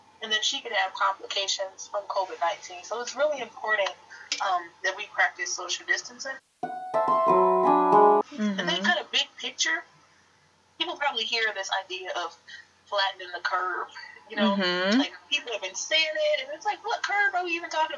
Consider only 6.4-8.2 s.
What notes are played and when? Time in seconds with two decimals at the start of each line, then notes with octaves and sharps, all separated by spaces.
6.63 F#5
6.94 C5 E5 A5
7.08 C6 C#6
7.26 F#3 B4 C5
7.63 D4 G#5 B5
7.92 G#3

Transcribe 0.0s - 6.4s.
and then she could have complications from COVID 19. So it's really important um, that we practice social distancing.